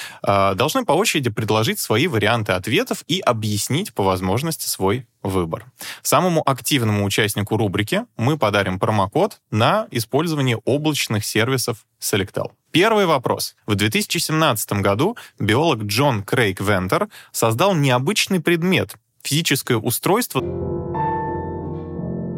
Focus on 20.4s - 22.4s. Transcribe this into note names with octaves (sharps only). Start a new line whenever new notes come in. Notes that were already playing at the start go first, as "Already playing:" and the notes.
Already playing: G1 F2 C3
G1
D#3 A5
F2
D#3
F1